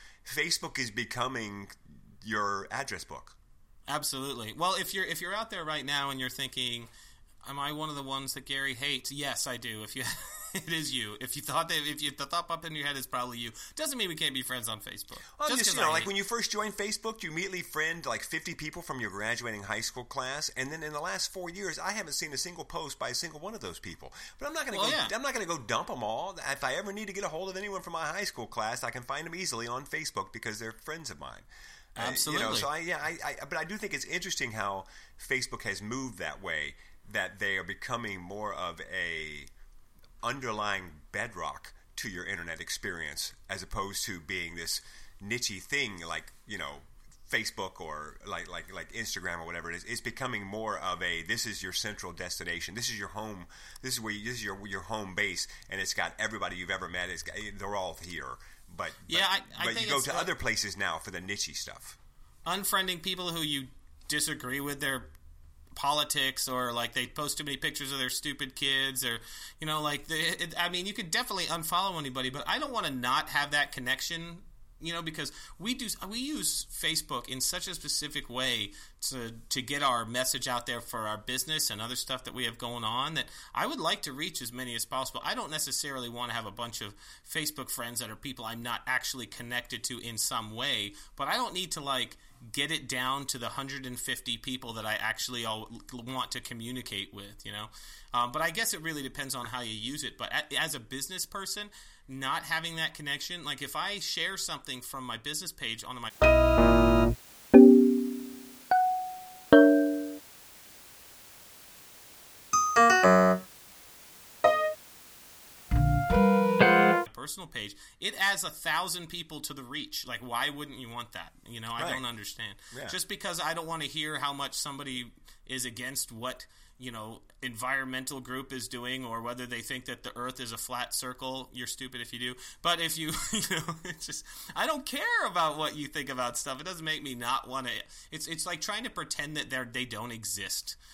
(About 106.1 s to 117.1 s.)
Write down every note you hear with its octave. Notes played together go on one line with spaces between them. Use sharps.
B1 E4 D#5 D#6 F6 D#7
G#1 A#2
B3 C#4 G4
F#5
D4 A#4 C#5 E5 G6
D#6
A#3
F#4
F#2
D#5
A#1 D3 F5
F3 G3 A#4 B4
G#3 F4 C5 F#5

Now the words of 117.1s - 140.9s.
personal page, it adds a thousand people to the reach. Like, why wouldn't you want that? You know, I Right. don't understand. Yeah. Just because I don't want to hear how much somebody is against what you know environmental group is doing or whether they think that the earth is a flat circle you're stupid if you do. But if you you know it's just i don't care about what you think about stuff. It doesn't make me not want to it's it's like trying to pretend that they're they don't exist